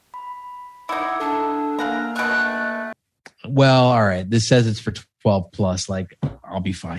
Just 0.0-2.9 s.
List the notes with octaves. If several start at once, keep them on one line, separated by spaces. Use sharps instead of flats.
B5
D#4 E4 F#5 D6 E6 G#6
D4 A4 A5 E6
A#3 A#4 F5 F#5 G#5 A#5
B2 A3 F#6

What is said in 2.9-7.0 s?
well, all right. This says it's for 12 plus, like I'll be fine.